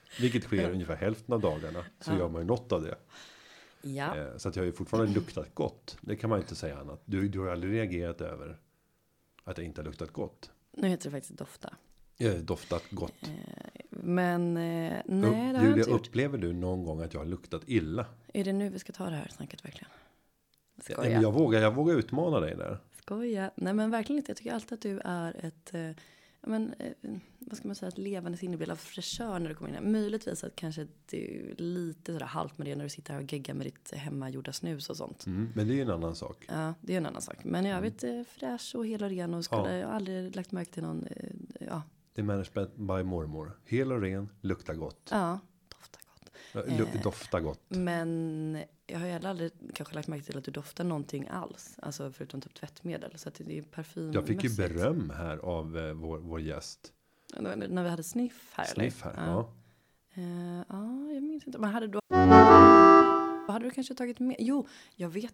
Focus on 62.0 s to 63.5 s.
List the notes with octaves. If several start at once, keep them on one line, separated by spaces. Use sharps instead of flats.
F#2 F#4
A3 F#4 A4
A4
F#2 E4 G4